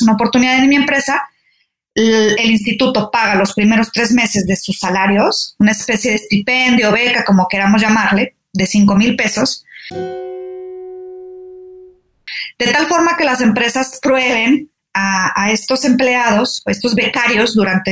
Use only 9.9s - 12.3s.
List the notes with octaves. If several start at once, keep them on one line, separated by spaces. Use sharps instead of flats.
F#4 C5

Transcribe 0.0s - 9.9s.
una oportunidad en mi empresa, el, instituto paga los primeros tres meses de sus salarios, una especie de estipendio, beca, como queramos llamarle, de 5 mil pesos,